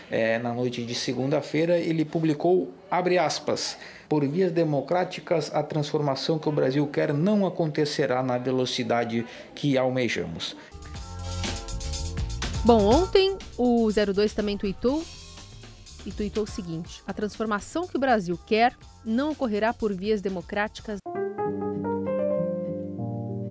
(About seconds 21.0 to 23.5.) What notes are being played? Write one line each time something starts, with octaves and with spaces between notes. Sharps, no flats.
F4
G#3 G4
G#4
G2
G#4
G2
A#4
G2 C5
D5
C5
F3
G2
A#2
G3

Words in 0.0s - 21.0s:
É, na noite de segunda-feira ele publicou, abre aspas, por vias democráticas, a transformação que o Brasil quer não acontecerá na velocidade que almejamos. Bom, ontem o 02 também tweetou e tweetou o seguinte: a transformação que o Brasil quer não ocorrerá por vias democráticas